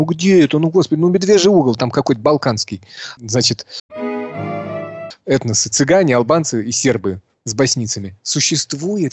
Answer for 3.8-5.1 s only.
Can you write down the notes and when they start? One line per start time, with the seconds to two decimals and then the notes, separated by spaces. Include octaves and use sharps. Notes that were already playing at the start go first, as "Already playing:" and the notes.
3.94 B3 D#4 G#4 B4 D#5
4.35 G#2 D#3 F3 F#3 D5 F5
4.71 E5